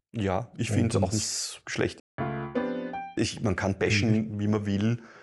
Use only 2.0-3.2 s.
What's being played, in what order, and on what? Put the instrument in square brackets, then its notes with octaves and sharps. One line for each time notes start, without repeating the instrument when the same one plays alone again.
[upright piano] C#2 A3 F4
F3 B3 C4 D4 G4
G5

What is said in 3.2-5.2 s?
Ich, man kann bashen, mhm. wie man will